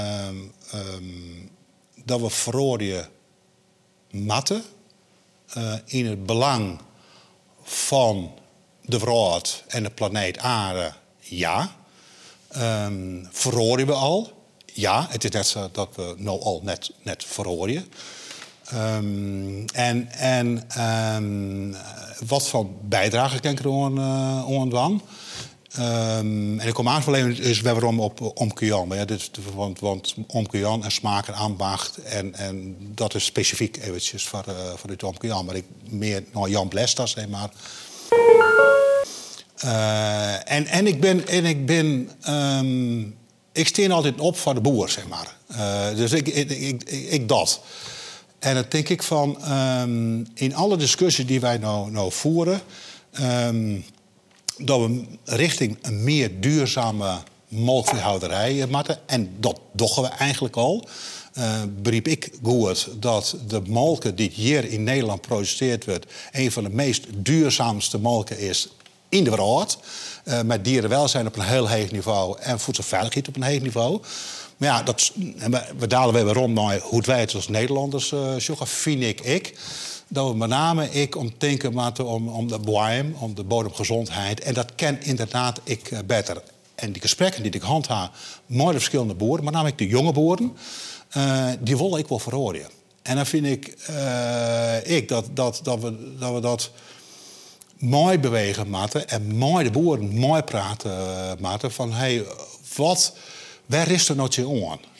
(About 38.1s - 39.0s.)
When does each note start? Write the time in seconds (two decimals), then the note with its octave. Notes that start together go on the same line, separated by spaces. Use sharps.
38.12 A#4
38.29 A4
38.41 F6
38.59 C#5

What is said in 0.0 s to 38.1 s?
um, um, dat we verrooien matten... Uh, in het belang van de wereld en de planeet aarde, ja. Um, we al? Ja, het is net zo dat we nou al net, net. Um, en en um, wat van bijdrage kan ik er aan, uh, aan Um, en ik kom aan alleen is waarom op Omkujan. Ja, dit, want, want Omkujan en smaak en ambacht. En, en dat is specifiek eventjes voor, uh, voor dit Omkujan. Maar ik meer naar Jan Blesta, zeg maar.